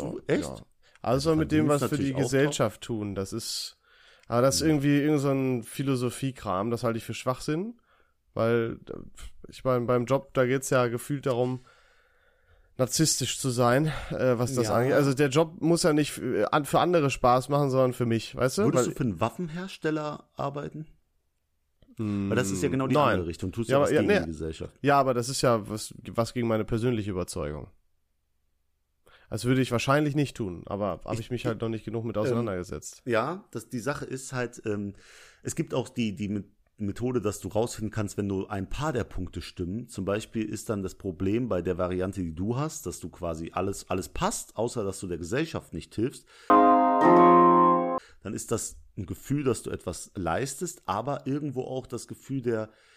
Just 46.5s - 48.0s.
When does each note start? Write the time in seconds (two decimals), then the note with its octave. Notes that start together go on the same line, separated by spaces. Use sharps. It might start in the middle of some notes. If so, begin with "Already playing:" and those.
Already playing: G#3 C4 D#4 F5
47.01 F3 C4 D#4 D#5
47.16 C#5